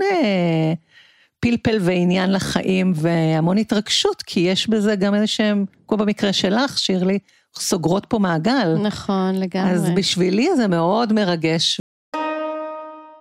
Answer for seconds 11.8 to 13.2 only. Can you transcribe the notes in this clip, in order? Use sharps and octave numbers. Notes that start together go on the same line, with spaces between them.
D#4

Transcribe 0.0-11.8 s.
אה, פלפל ועניין לחיים והמון התרגשות, כי יש בזה גם איזה שהם, כמו במקרה שלך, שירלי, סוגרות פה מעגל. נכון, לגמרי. אז בשבילי זה מאוד מרגש,